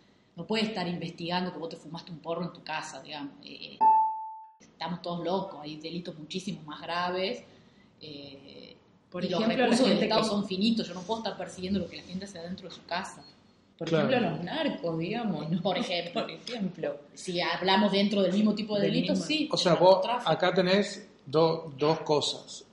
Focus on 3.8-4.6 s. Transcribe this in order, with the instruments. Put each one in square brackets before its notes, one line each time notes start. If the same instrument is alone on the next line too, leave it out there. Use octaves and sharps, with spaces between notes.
[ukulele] A5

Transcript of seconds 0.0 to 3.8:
no puede estar investigando que vos te fumaste un porro en tu casa, digamos, eh,